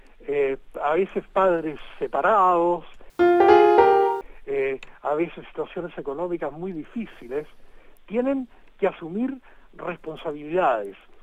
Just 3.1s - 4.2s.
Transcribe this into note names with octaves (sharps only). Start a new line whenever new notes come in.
F4
G4
F4 G#4
G4 A#4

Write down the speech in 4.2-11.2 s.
eh, a veces situaciones económicas muy difíciles, tienen que asumir responsabilidades.